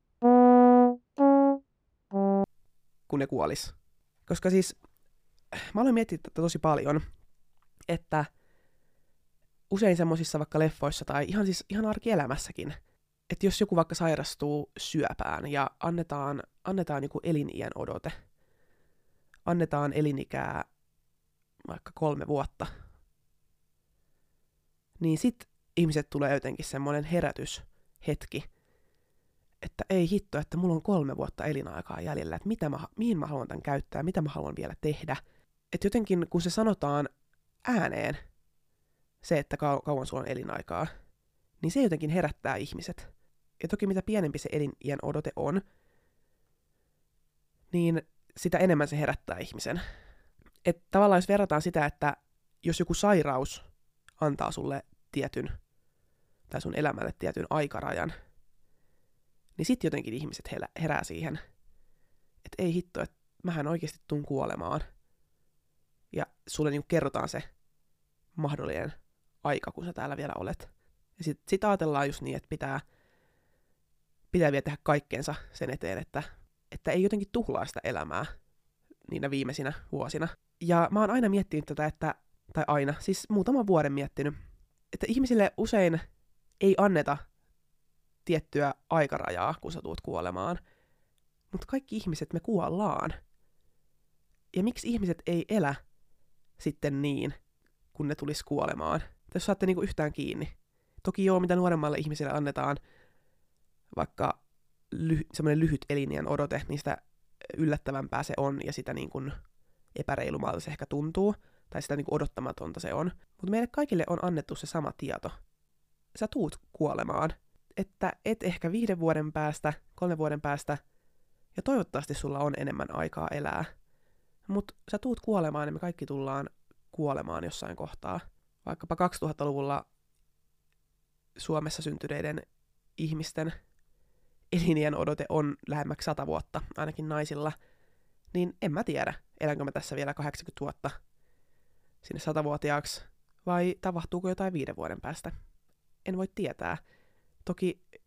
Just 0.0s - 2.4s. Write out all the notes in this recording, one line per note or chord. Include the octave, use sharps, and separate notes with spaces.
B3
C#4
G3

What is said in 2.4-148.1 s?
kun ne kuolis? Koska siis mä olen miettinyt tätä tosi paljon, että usein semmoisissa vaikka leffoissa tai ihan siis ihan arkielämässäkin, että jos joku vaikka sairastuu syöpään ja annetaan, annetaan joku eliniän odote, annetaan elinikää vaikka kolme vuotta, niin sit ihmiset tulee jotenkin semmoinen herätyshetki, että ei hitto, että mulla on kolme vuotta elinaikaa jäljellä, että mitä mä, mihin mä haluan tämän käyttää, mitä mä haluan vielä tehdä– että jotenkin kun se sanotaan ääneen, se, että kau- kauan sulla on elinaikaa, niin se jotenkin herättää ihmiset. Ja toki mitä pienempi se elinien odote on, niin sitä enemmän se herättää ihmisen. Että tavallaan jos verrataan sitä, että jos joku sairaus antaa sulle tietyn, tai sun elämälle tietyn aikarajan, niin sitten jotenkin ihmiset herää siihen, että ei hitto, että mähän oikeasti tuun kuolemaan– ja sulle niin kerrotaan se mahdollinen aika, kun sä täällä vielä olet. Ja sitten sit ajatellaan just niin, että pitää, pitää vielä tehdä kaikkeensa sen eteen, että, että ei jotenkin tuhlaa sitä elämää niinä viimeisinä vuosina. Ja mä oon aina miettinyt tätä, että, tai aina, siis muutaman vuoden miettinyt, että ihmisille usein ei anneta tiettyä aikarajaa, kun sä tuut kuolemaan. Mutta kaikki ihmiset me kuollaan. Ja miksi ihmiset ei elä sitten niin, kun ne tulisi kuolemaan? Jos saatte niinku yhtään kiinni. Toki joo, mitä nuoremmalle ihmiselle annetaan vaikka ly- semmoinen lyhyt elinien odote, niin sitä yllättävämpää se on ja sitä niin kuin epäreilumalta se ehkä tuntuu, tai sitä niin kuin odottamatonta se on. Mutta meille kaikille on annettu se sama tieto. Sä tuut kuolemaan, että et ehkä viiden vuoden päästä, kolmen vuoden päästä, ja toivottavasti sulla on enemmän aikaa elää. Mutta sä tuut kuolemaan ja me kaikki tullaan kuolemaan jossain kohtaa. Vaikkapa 2000-luvulla Suomessa syntyneiden ihmisten elinien odote on lähemmäksi 100 vuotta, ainakin naisilla, niin en mä tiedä, elänkö mä tässä vielä 80 vuotta sinne 100-vuotiaaksi, vai tapahtuuko jotain viiden vuoden päästä. En voi tietää. Toki